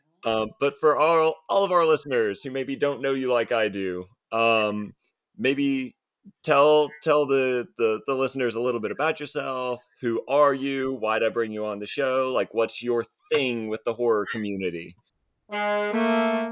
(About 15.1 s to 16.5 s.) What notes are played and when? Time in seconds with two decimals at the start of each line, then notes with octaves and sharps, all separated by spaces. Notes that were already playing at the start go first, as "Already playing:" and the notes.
15.51 G#3
15.93 A3 A#3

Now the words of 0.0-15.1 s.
Um, but for all all of our listeners who maybe don't know you like I do, um, maybe tell tell the, the the listeners a little bit about yourself. Who are you? Why'd I bring you on the show? Like, what's your thing with the horror community?